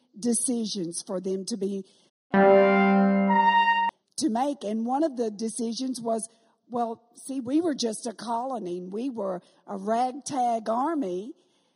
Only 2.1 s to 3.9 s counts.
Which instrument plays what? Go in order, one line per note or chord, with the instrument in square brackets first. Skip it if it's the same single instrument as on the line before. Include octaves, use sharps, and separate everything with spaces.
[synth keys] G3 [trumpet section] C4 F5
[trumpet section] A#5